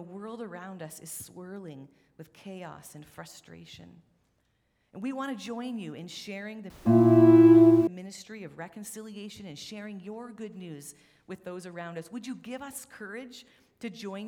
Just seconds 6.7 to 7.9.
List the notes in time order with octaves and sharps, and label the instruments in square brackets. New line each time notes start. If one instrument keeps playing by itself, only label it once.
[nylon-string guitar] A#2 [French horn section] E4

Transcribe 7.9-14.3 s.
ministry of reconciliation and sharing your good news with those around us. Would you give us courage to join